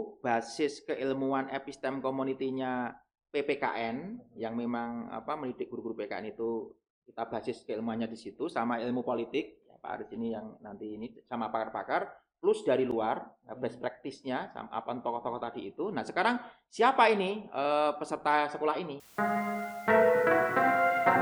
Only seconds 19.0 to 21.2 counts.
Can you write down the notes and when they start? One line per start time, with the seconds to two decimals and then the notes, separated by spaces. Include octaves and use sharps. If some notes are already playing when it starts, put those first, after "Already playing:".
19.18 G#3 F5
19.88 A3 A#4 B4 E5
20.27 E4 F#4
20.57 C4 F5
21.06 F#3 C4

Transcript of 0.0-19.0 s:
basis keilmuan epistem community-nya PPKN yang memang apa mendidik guru-guru PKN itu kita basis keilmuannya di situ sama ilmu politik ya, Pak Aris ini yang nanti ini sama pakar-pakar plus dari luar eh, best practice-nya sama apa tokoh-tokoh tadi itu. Nah, sekarang siapa ini eh, peserta sekolah ini?